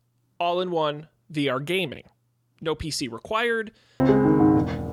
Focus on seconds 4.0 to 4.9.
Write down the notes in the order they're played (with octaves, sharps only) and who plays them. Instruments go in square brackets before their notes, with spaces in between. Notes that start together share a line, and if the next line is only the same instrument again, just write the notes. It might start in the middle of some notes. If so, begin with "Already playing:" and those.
Already playing: [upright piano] C#2 C4
G#3
D#3
G#2
E1